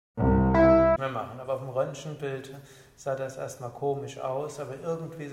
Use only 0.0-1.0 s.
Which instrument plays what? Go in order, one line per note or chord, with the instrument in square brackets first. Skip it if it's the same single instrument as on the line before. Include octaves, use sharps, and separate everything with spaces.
[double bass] C2
[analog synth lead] E4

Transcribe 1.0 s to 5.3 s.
mehr machen. Aber auf dem Röntgenbild sah das erstmal komisch aus, aber irgendwie ist